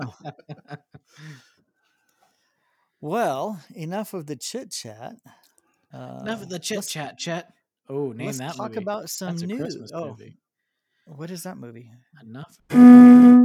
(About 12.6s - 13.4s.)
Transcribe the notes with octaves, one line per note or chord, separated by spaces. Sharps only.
B3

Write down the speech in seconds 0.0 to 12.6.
go. well, enough of the chit chat. Uh, Enough of the chit chat, chat. Oh, name Let's that talk movie. about some That's a news. Christmas Oh, movie. What is that movie? Enough